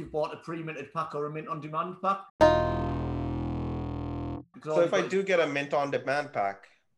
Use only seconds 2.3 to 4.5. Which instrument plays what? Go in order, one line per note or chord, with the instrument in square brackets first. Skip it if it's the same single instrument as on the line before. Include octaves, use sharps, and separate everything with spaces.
[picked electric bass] E1 [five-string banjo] D#4 F4 [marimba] D#5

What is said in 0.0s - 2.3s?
you've bought a pre-minted pack or a mint on demand pack.